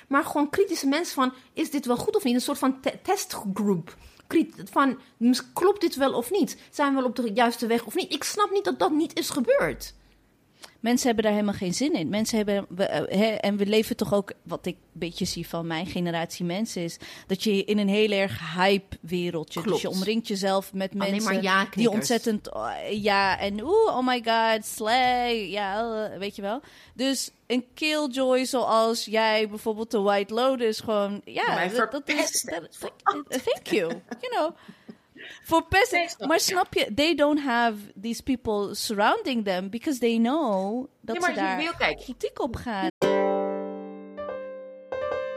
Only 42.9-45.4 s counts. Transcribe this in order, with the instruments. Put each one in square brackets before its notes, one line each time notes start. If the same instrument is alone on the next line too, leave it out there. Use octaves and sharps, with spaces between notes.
[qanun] G3 D4 A4 [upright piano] C5
[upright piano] D5
C5
C5
D5
C5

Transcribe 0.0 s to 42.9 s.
Maar gewoon kritische mensen van, is dit wel goed of niet? Een soort van te- testgroep. Van, klopt dit wel of niet? Zijn we wel op de juiste weg of niet? Ik snap niet dat dat niet is gebeurd. Mensen hebben daar helemaal geen zin in. Mensen hebben, we, eh, en we leven toch ook, wat ik een beetje zie van mijn generatie mensen, is dat je in een heel erg hype wereldje. Klopt. Dus je omringt jezelf met Alleen mensen die ontzettend, oh, ja, en oeh, oh my god, slay, ja, eh, weet je wel. Dus een killjoy zoals jij, bijvoorbeeld de White Lotus, gewoon, ja, dat, dat is, dat- thank you, you know. Voor pesten. Maar snap je, they don't have these people surrounding them because they know dat Ja, maar ze daar wil- kijk, kritiek op gaan.